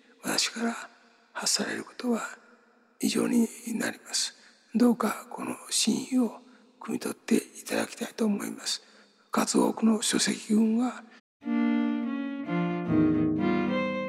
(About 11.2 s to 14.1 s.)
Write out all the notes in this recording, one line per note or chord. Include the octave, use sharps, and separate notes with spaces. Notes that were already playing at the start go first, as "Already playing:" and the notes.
A#3 D4
C#4
F3 D4 F4
E2 A2 D#3
G3 B3 F4
C5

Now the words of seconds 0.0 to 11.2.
私から発されることは以上になります。どうかこの真意を汲み取っていただきたいと思います。数多くの書籍群は